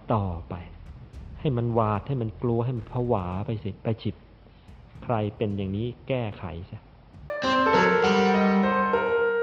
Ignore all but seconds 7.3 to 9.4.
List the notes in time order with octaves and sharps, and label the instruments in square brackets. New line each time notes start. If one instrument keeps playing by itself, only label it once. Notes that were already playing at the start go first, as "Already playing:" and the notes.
Already playing: [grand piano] D5
[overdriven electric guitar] C4 [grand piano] C5
[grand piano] A4
[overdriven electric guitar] F#3 [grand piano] A#4
[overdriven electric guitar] G3 [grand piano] F#5
[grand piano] D#5
C5
A#4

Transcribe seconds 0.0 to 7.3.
ต่อไปให้มันวาดให้มันกลัวให้มันผวาไปสิไปจิตใครเป็นอย่างนี้แก้ไขใช่